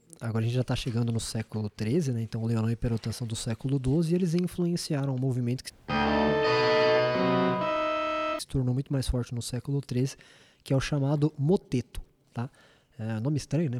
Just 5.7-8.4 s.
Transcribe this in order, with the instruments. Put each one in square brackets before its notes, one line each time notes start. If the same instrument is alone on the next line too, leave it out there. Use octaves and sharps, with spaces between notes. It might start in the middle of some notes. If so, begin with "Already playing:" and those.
[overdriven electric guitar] D2 [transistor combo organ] G5 D#6
[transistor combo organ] D#4 A4
[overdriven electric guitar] B4 D#5
[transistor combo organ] C3 F#3
D#4 E5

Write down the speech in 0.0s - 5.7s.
agora a gente já está chegando no século XIII, né? Então o Leonão e Perotan são do século XII e eles influenciaram um movimento que